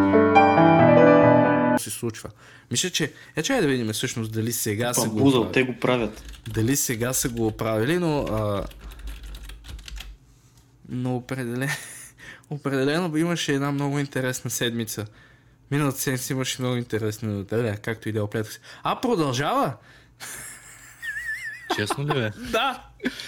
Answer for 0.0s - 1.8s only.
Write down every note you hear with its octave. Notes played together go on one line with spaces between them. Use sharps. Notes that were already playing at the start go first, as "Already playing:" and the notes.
Already playing: G2
A3
D4 G5
E3
B2 E5
D5
B4
D4
D5
B2
B3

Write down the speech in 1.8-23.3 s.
се случва. Мисля, че... Е, чай да видим всъщност дали сега са го... Оправили. те го правят. Дали сега са го оправили, но... А... Но определено... определено имаше една много интересна седмица. Миналата седмица имаше много интересна, да, както и да оплетах се. А, продължава! Честно ли бе? Да!